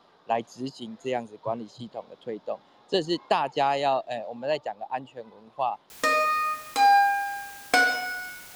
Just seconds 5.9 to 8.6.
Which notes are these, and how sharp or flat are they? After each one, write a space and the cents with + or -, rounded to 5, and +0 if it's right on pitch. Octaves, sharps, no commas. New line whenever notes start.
D#5 -15
G5 +40
F#5 -15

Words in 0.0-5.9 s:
来执行这样子管理系统的推动，这是大家要哎，我们在讲的安全文化。